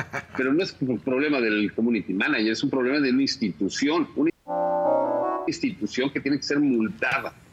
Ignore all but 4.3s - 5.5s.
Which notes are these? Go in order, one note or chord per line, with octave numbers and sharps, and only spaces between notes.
F3 C4 D4
B2 C#4 D#4
D4 E4
E4 F#4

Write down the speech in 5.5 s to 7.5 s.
institución que tiene que ser multada,